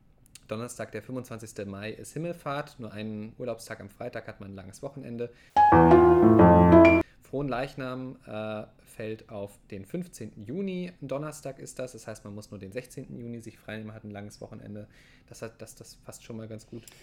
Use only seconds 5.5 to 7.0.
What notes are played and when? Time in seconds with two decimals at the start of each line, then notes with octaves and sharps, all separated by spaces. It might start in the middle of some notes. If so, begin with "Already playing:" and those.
5.57 G#5
5.72 E2
5.91 F4
6.22 A2
6.39 F2
6.72 E4
6.85 D7